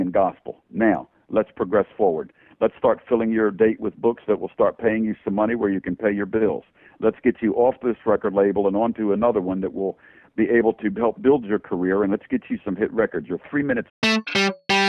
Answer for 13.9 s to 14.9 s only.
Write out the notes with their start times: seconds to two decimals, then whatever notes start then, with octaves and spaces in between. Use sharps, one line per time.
14.03 A3
14.36 G3
14.70 G3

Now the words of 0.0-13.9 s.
in gospel. Now, let's progress forward. Let's start filling your date with books that will start paying you some money where you can pay your bills. Let's get you off this record label and onto another one that will be able to help build your career and let's get you some hit records. You're 3 minutes